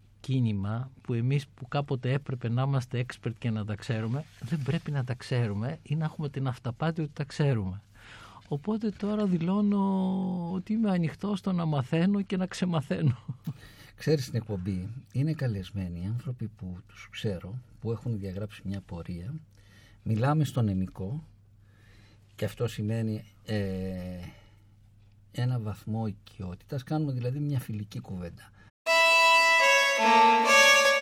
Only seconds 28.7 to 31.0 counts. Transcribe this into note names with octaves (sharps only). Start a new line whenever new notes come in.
E5 B5
C#5
A3 A#3
C#5 D5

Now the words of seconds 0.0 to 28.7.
κίνημα που εμείς που κάποτε έπρεπε να είμαστε expert και να τα ξέρουμε δεν πρέπει να τα ξέρουμε ή να έχουμε την αυταπάτη ότι τα ξέρουμε. Οπότε τώρα δηλώνω ότι είμαι ανοιχτό στο να μαθαίνω και να ξεμαθαίνω. Ξέρεις στην εκπομπή είναι καλεσμένοι άνθρωποι που τους ξέρω που έχουν διαγράψει μια πορεία. Μιλάμε στον εμικό και αυτό σημαίνει ε, ένα βαθμό οικειότητας. Κάνουμε δηλαδή μια φιλική κουβέντα